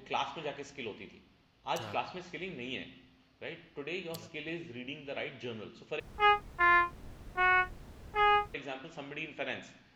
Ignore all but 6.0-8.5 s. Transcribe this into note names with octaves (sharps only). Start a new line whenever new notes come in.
G#4
F4
F#4
G#4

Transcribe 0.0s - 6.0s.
क्लास में जाके स्किल होती थी आज क्लास हाँ। में स्किलिंग नहीं है right today your skill is reading the right journal so for